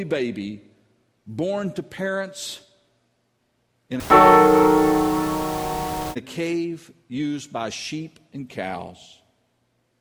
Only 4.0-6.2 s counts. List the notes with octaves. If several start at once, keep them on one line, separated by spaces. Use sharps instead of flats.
D#3 F#3 A4 C#6